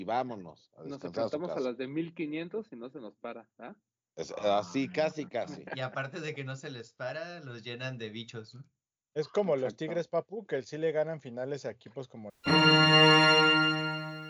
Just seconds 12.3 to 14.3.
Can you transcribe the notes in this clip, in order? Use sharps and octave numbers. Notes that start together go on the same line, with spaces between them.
D#3 F6